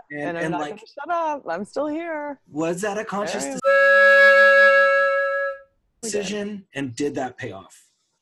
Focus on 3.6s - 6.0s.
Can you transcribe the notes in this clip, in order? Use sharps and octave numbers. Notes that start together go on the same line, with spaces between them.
C#5 E6